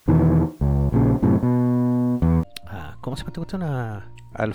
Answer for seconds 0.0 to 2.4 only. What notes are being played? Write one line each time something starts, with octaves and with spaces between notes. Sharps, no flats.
E2 B2 D#3 E3
C#2
A#1 A#2 C#3
F#2 A2 C3
B2
E2